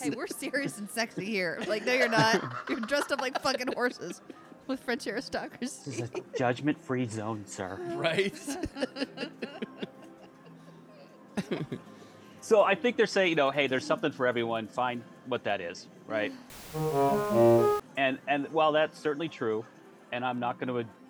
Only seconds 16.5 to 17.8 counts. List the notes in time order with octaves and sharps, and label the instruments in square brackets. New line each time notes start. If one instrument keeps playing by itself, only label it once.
[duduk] D#3
C#3
G#3
A#2
G#4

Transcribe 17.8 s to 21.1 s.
And and while that's certainly true, and I'm not going to